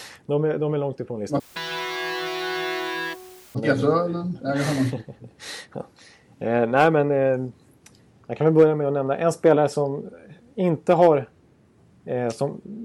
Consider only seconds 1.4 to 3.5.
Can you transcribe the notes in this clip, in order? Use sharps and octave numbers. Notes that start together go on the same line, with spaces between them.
E4 F#4 B4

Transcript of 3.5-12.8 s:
Mattias Öhlund. ja. eh, nej, men eh, jag kan väl börja med att nämna en spelare som inte har eh, som